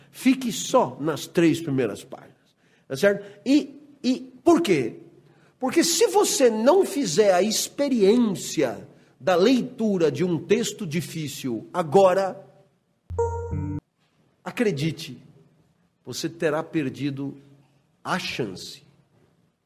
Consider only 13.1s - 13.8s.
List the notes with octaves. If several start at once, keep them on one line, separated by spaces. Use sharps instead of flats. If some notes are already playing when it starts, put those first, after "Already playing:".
Already playing: F2
A#4
F#2 D3